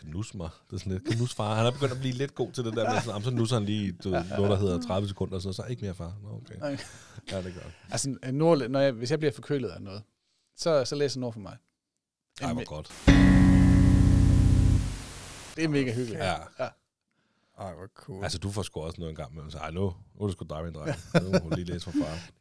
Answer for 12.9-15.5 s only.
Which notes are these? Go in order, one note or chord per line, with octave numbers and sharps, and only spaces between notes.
F#1 B1 A2 C#4